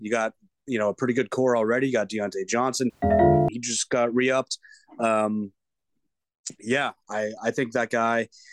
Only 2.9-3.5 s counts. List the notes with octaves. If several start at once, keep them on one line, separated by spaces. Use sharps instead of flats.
E1 F5
E5
D3 F4 F5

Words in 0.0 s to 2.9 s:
You got you know a pretty good core already. You got Diontae Johnson.